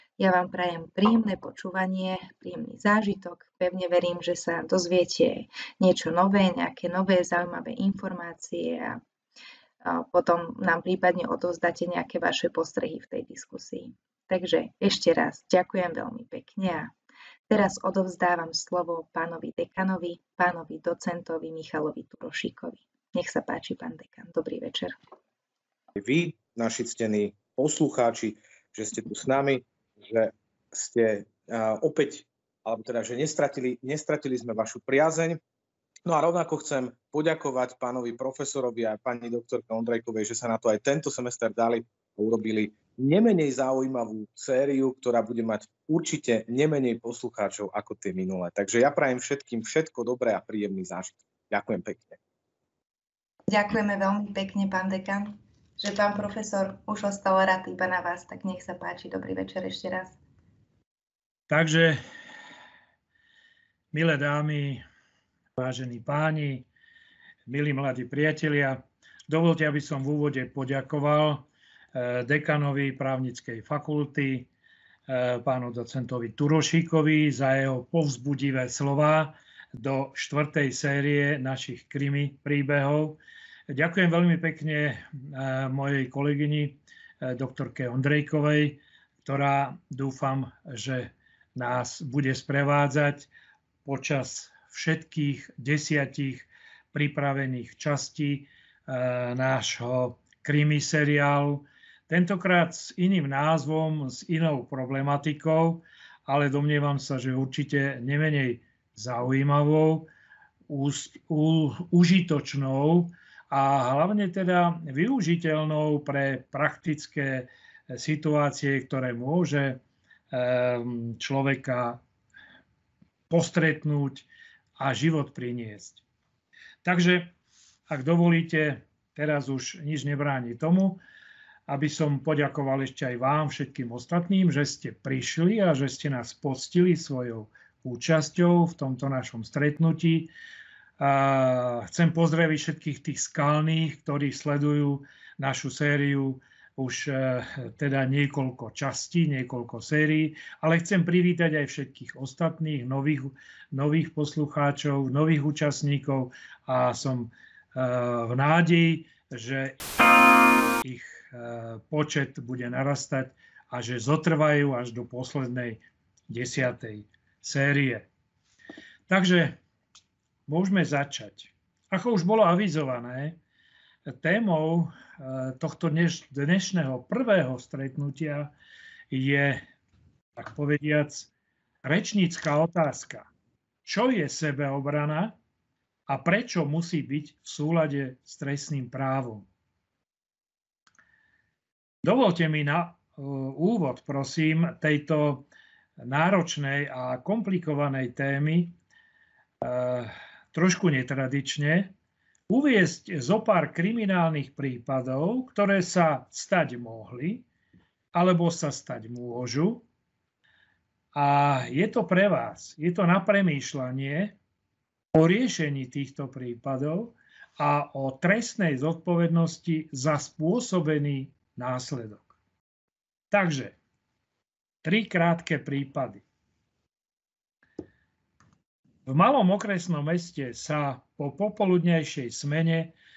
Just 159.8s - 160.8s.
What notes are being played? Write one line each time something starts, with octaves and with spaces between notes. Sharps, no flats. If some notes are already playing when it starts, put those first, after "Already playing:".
A#3 C4 D#4 F4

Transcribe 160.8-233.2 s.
ich e, počet bude narastať a že zotrvajú až do poslednej desiatej série. Takže môžeme začať. Ako už bolo avizované, témou e, tohto dneš, dnešného prvého stretnutia je, tak povediac, rečnícká otázka. Čo je sebeobrana a prečo musí byť v súlade s trestným právom? Dovolte mi na uh, úvod, prosím, tejto náročnej a komplikovanej témy uh, trošku netradične uviesť zo pár kriminálnych prípadov, ktoré sa stať mohli alebo sa stať môžu. A je to pre vás, je to na premýšľanie o riešení týchto prípadov a o trestnej zodpovednosti za spôsobený následok. Takže, tri krátke prípady. V malom okresnom meste sa po popoludnejšej smene